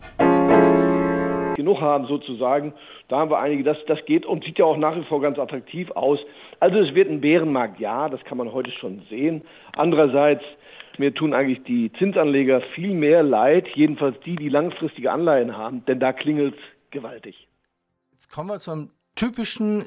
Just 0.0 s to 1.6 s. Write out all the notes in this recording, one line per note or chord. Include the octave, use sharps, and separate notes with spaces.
F3 G#3 C#4 F4
F3 G#3 C#4 E4 A4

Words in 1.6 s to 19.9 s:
genug haben sozusagen. Da haben wir einige, das, das geht und sieht ja auch nach wie vor ganz attraktiv aus. Also es wird ein Bärenmarkt, ja, das kann man heute schon sehen. Andererseits, mir tun eigentlich die Zinsanleger viel mehr leid, jedenfalls die, die langfristige Anleihen haben, denn da klingelt gewaltig. Jetzt kommen wir zu einem typischen